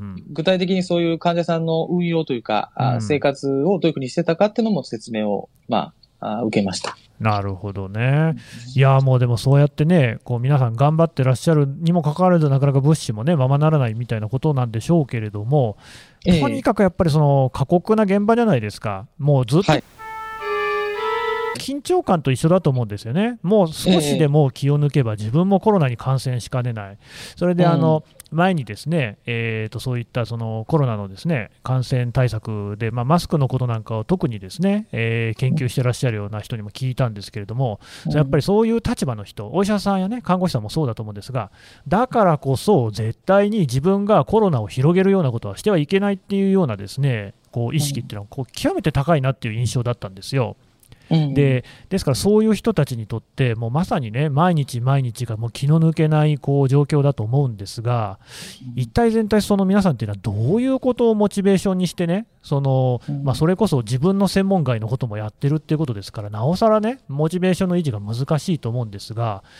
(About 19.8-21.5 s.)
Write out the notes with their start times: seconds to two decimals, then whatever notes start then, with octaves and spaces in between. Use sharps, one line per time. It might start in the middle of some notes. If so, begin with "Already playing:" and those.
19.99 A4
20.40 G#4 D5
20.96 A4 A#4 B5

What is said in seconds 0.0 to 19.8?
具体的にそういう患者さんの運用というか、あうん生活をどういうふうにしてたかっていうのも説明を、まあ、あ受けました。なるほどね。いや、もうでもそうやってね、こう皆さん頑張ってらっしゃるにもかかわらず、なかなか物資もね、ままならないみたいなことなんでしょうけれども、ええとにかくやっぱりその過酷な現場じゃないですか、もうずっとはい。